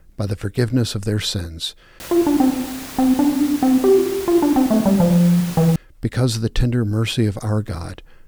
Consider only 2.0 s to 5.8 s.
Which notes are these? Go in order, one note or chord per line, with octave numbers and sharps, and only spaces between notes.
F4
D4
C4
C4
D4
C4
D4
C4
G4
F4
G4
F4
D4
C4
A3
G3
F3
E3